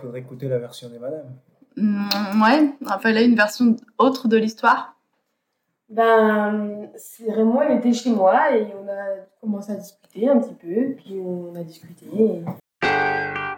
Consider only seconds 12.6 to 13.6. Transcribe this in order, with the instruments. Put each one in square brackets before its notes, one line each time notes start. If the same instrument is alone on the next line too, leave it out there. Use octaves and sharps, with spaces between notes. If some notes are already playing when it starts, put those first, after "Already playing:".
[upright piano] G1 E7 [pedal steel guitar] G4 [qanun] G#4 F#5 G5 [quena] G6
[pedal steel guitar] G4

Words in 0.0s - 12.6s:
faudrait écouter la version des madames. Hmm, ouais, Rafaela a une version autre de l'histoire. Ben, Raymond, il était chez moi et on a commencé à discuter un petit peu, puis on a discuté. et-